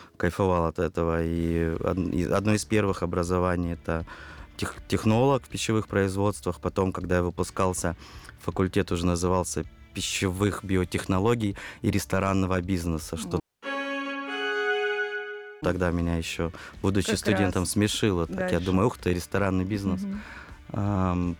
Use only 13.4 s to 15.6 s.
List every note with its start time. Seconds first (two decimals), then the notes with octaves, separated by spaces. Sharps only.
13.63 C#4 C#5
14.24 G#4 F#5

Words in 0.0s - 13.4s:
кайфовал от этого. И одно из первых образований это технолог в пищевых производствах. Потом, когда я выпускался, факультет уже назывался пищевых биотехнологий и ресторанного бизнеса, что mm.